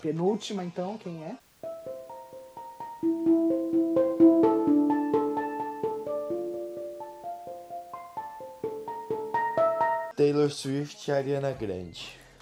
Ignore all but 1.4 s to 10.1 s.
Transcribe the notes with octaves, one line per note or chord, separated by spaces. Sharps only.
E5
C5
A#5
C5
A#5
A#5
E4
E4
C5
E4
C5
E4
A4
D4
A5
A4
A5
A5
A4
D5
F4
D5
D5
A5
F5
C5
F5
C6
A5
C5
A4
A#5
A4
A#5
E5
A#5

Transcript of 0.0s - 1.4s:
Penúltima, então, quem é?